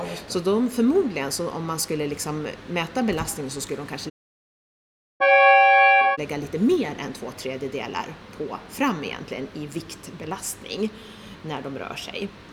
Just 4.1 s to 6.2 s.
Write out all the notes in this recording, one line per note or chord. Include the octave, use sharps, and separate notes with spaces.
C#5 G5 C#6